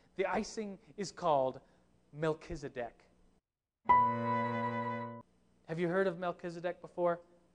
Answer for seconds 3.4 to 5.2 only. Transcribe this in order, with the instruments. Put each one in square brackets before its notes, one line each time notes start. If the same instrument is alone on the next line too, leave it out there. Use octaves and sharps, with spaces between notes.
[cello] A#2 B4 [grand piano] B5